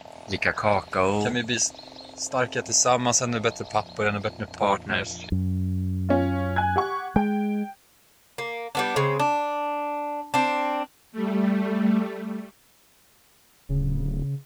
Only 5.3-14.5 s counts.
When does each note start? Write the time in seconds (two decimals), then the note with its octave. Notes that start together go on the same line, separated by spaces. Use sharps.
5.32 F#2
6.09 C#4 F4
6.56 G#5 F#6 G#6
6.76 G4 F#5 C#6
7.16 G#3 G5
8.38 A#3
8.75 G3 B3 D4
8.96 C#3 G#3 C4
9.19 D4
10.34 C4 D4
11.12 G3 A3
13.69 D1 C#3